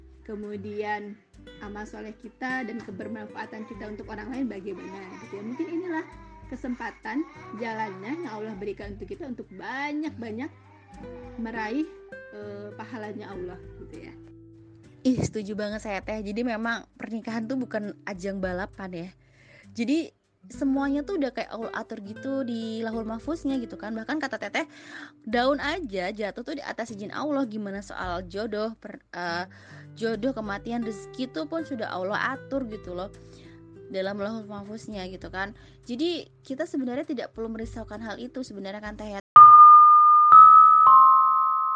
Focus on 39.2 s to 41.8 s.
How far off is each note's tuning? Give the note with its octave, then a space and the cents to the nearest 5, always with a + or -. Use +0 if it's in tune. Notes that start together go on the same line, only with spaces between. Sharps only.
D#6 -45
E6 -45
C6 +20